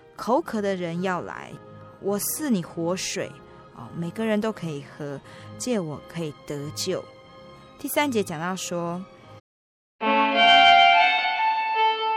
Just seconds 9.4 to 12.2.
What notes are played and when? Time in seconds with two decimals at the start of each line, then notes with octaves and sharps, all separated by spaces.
10.01 A3 C#4
10.33 F5 G5
10.94 F#5 A5
11.36 A5
11.75 A4